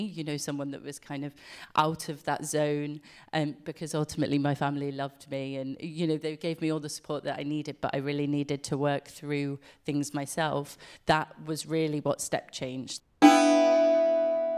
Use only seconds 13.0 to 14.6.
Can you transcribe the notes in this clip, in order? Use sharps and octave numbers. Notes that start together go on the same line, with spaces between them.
B3 D4 E4 G5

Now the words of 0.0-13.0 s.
you know, someone that was kind of out of that zone, um, because ultimately my family loved me and, you know, they gave me all the support that I needed, but I really needed to work through things myself. That was really what step changed